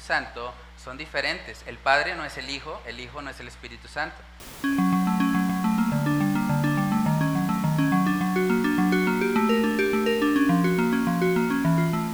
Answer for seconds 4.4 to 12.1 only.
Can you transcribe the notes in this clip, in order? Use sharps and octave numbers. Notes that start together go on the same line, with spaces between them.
C#4
F#3
F#3
A3
C#4
F#3
F#3
A3
A#3
D3
D4
G3
A#3
D3
D4
G3
A3
D#3
C#4
F#3
A3
D#3
C#4
F#3
D4
F#3
F#4
A#3
D4
F#3
F#4
A#3
G4
A3
A#4
D4
G4
A3
A#4
D4
C#4
F3
F#4
A#3
C#4
F3
F#4
A#3
C#4
E3
F4
A3